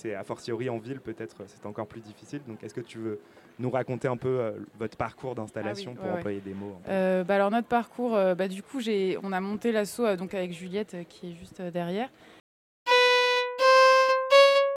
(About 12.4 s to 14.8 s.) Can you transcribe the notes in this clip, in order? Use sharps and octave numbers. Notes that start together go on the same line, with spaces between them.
B4
C5
C#5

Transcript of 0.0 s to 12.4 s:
Et a fortiori en ville, peut-être euh, c'est encore plus difficile. Donc est-ce que tu veux nous raconter un peu euh, votre parcours d'installation Ah oui, pour ouais, ouais. employer des mots Euh, bah alors notre parcours, euh, bah du coup on a monté l'asso euh, donc avec Juliette euh, qui est juste euh, derrière.